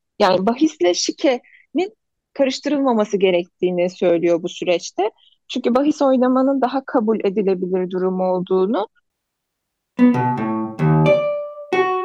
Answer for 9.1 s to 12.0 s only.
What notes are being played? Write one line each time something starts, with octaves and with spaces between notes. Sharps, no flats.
B3
B2
A2
D#2
D5
F#4